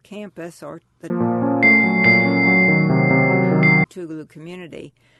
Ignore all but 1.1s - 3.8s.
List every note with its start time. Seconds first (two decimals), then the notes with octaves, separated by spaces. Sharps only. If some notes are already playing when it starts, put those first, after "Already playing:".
Already playing: F3 A#3
1.20 A#2
1.42 C#4
1.63 A3 C7
1.83 F#3
2.04 A#2 C7
2.25 C#4
2.47 F#3
2.68 D#3
2.90 C3
3.11 C3
3.30 F#3
3.51 D#3
3.63 C7